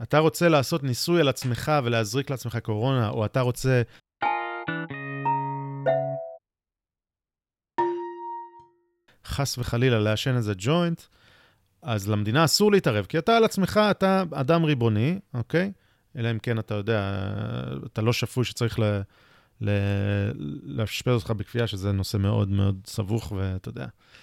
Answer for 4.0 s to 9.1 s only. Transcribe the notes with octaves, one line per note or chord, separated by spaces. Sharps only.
F4 A#4 D#5 G#5 A5
E3 D4
C#3 D#5
A#5
C5 E5 F#5
F4 A#5